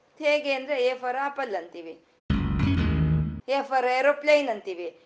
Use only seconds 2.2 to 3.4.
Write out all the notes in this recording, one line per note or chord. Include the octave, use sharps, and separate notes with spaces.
F#1 C#2
F#2 C#4
A1 D#2 D#3 G#3